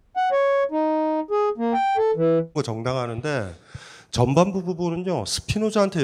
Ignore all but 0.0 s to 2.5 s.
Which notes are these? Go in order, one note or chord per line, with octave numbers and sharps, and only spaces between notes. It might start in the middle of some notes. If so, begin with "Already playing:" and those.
F#5
C#5
D#4
G#4
A#3
G5
A4
E3